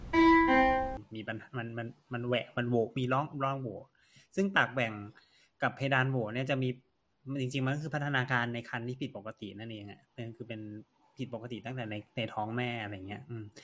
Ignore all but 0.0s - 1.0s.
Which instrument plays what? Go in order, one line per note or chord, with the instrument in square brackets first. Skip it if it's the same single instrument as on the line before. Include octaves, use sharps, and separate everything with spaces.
[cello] E4
C4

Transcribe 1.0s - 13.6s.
มีปัญหามันมันมันแหวกมันโหวมีร่องร่องโหวซึ่งปากแหว่งกับเพดานโหวเนี่ยจะมีจริงๆมันก็คือพัฒนาการในคันที่ผิดปกตินั่นเองอะเป็นคือเป็นผิดปกติตั้งแต่ในในท้องแม่อะไรเงี้ย อืม